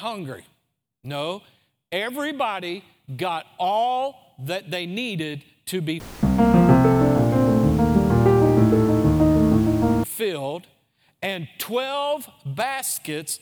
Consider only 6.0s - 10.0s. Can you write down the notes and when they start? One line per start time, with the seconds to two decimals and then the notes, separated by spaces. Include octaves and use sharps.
6.23 C2
6.38 A#3
6.54 F3
6.69 C3
6.84 A4
7.01 D4
7.16 A#2
7.32 C4
7.48 A3
7.63 D#2
7.78 A#3
7.95 G3
8.10 A#2
8.26 G4
8.42 D#4
8.57 A2
8.72 A4
8.89 D#4
9.04 D#2
9.20 D#4
9.35 A3
9.51 A2
9.66 D#4
9.82 A#3